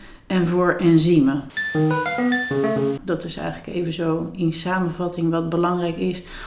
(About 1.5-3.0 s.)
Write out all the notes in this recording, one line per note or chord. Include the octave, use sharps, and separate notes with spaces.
A6
D#3
B4
F5
B3
A6
C#3
A3
C#3